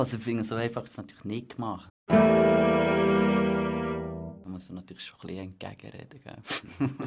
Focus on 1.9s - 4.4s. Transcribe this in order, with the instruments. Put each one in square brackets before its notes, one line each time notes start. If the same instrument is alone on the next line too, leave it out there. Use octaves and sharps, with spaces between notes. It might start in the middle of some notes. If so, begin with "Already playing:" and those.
[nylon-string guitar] E2 A3 [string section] G3 A#3